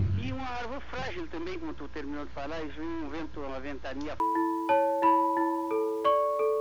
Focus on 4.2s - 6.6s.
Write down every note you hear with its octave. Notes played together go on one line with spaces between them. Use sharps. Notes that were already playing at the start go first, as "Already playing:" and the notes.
Already playing: E4 A4 B5
E4
C#5 A5
E4 B5
E4
A4
D5 C#6
A4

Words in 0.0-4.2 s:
E uma árvore frágil também, como tu terminou de falar, isso um vento, uma ventania